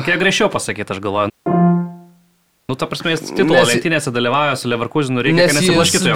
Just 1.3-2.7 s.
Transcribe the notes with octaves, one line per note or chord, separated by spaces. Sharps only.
F3 F4